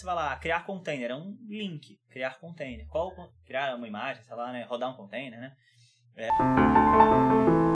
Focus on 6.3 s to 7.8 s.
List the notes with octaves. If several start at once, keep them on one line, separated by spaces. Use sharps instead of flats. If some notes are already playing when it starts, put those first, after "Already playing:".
Already playing: A5
C3
D2
D2 A5
C6
A3
A5
C3
A3
E3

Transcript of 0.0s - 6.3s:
vai lá, criar container, é um link, criar container. Qual, criar uma imagem, sei lá, né, rodar um container, né? É,